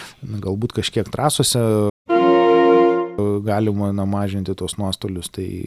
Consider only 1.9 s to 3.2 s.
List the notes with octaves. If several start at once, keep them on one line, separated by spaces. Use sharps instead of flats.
F3 C#4 F4 A#4